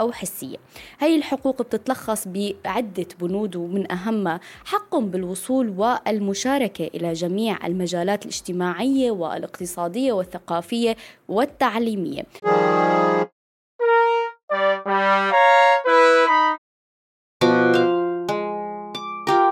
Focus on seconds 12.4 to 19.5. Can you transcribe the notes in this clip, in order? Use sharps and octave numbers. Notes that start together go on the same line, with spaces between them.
D#3 F3 G3 G#4
A#4
G3 D5
G3
C#5 F5 A#5
E4 B4
D#4 B5
B2 F3 F#4 D6
C5 F5
G#3
D6
F4 G4 A#4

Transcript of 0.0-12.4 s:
أو حسية. هاي الحقوق بتتلخص بعدة بنود ومن أهمها حقهم بالوصول والمشاركة إلى جميع المجالات الاجتماعية والاقتصادية والثقافية والتعليمية.